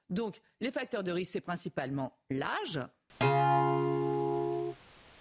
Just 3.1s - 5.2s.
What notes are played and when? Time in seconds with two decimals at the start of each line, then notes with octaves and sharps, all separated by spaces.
3.21 C#3 F4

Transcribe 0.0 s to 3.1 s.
Donc, les facteurs de risque, c'est principalement l'âge.